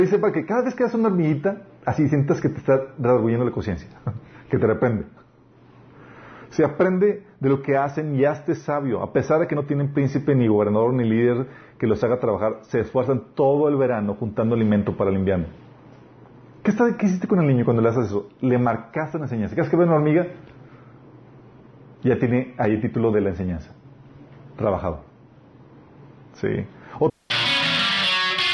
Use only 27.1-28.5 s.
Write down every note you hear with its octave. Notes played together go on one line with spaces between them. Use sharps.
A#2 D3
B3 C#4
E2 C#4
G3 A#3
F#3
F4 F#4